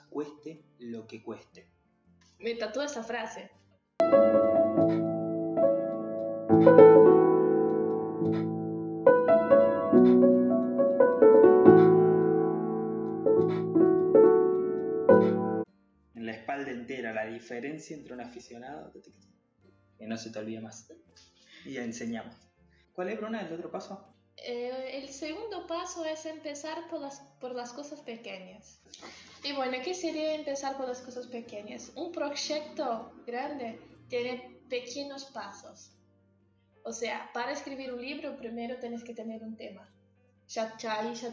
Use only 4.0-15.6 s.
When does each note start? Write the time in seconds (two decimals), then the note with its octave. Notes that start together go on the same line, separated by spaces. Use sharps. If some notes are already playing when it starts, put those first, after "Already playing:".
Already playing: A2 E5
4.12 C#5
4.34 C#5
4.55 E5
4.77 A2 E3 E5
5.57 E5
5.62 C#5
6.49 A2 E3
6.66 B4
6.78 A4
6.96 A4
7.06 F#4
8.21 A2 E3
9.07 B4
9.28 E5
9.51 C#5
9.92 B2 F#3 F#4
10.22 C#5
10.50 E5
10.78 C#5
11.00 B4
11.22 A4
11.34 A4
11.43 F#4
11.65 A2 E3 F#4
13.26 A4
13.36 A2 E3 F#4
13.75 E4
13.80 F#4
14.15 A4
14.23 F#4
15.09 A2 F#3 B4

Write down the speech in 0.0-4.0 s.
cueste lo que cueste. Me tatúa esa frase.